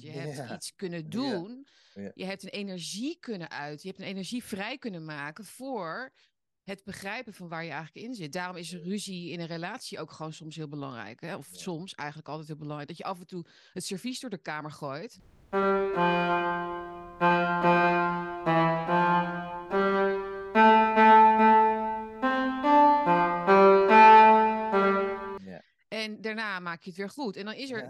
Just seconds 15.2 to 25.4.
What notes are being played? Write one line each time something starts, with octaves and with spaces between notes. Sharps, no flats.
G3
F3
F3
F3
E3
F3
G3
A3
A3
A3
C4
D4
F3
G3
A3
G3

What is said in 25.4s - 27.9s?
Ja. En daarna maak je het weer goed. En dan is er, Ja.